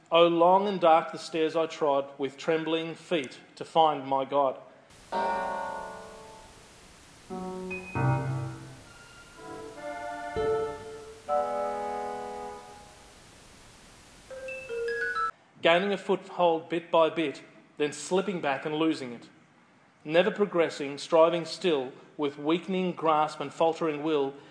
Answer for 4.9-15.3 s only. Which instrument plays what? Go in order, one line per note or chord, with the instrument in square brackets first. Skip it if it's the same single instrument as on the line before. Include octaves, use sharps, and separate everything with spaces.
[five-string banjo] F#3 G#3 A3 C4 D4
[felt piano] F#3
D#7
C2
[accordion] F6
G2 D3 E4
D4 D5 F5
[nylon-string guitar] A4
[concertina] G#3 B3 [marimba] D5 F#5 E6
[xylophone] C5
E7
A#4
G#6
F#6
E6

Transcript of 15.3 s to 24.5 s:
gaining a foothold bit by bit, then slipping back and losing it. Never progressing, striving still, with weakening grasp and faltering will,